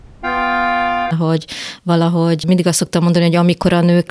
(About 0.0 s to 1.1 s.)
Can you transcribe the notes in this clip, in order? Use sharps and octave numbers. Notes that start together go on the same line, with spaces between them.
B3 F4 F5 G5